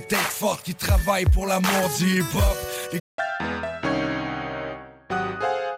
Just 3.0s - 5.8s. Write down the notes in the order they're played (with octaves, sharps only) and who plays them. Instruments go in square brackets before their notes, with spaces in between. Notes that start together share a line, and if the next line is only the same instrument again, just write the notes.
[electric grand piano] E5 F5 G5 F6 G6 A6
E2 G#3 B3
E5
C2 D#3 C#4 D#4 C#6 G#6
G#1 F#3 G4 F#5 D#6 F#6
G#4 A4 C5 F5 F#5 G#5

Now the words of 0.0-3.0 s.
têtes fortes qui travaillent pour l'amour du hip-hop. Les